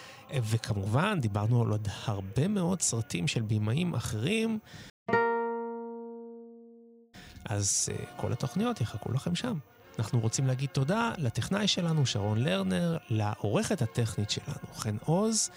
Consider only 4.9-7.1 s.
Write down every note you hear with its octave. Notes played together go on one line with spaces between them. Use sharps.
A#3 A#4